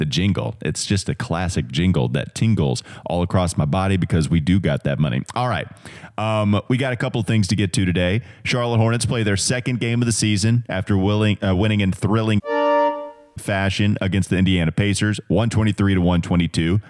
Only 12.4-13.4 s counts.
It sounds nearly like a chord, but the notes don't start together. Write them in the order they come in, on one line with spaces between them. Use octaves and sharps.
D5 A#4 D4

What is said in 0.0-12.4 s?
The jingle, it's just a classic jingle that tingles all across my body because we do got that money. All right. Um, we got a couple things to get to today. Charlotte Hornets play their second game of the season after willing, uh, winning in thrilling